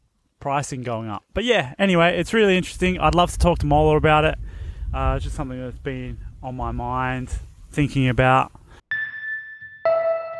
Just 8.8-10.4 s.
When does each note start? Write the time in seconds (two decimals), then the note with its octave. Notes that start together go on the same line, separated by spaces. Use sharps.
8.91 A6
9.85 E5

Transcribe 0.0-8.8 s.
pricing going up. But yeah, anyway, it's really interesting. I'd love to talk to Moeller about it. Uh, just something that's been on my mind, thinking about,